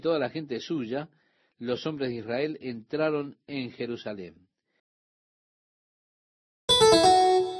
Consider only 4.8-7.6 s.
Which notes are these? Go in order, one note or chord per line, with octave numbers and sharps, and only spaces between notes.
B4
A4
E4
F#4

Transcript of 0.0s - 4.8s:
toda la gente suya, los hombres de Israel, entraron en Jerusalén.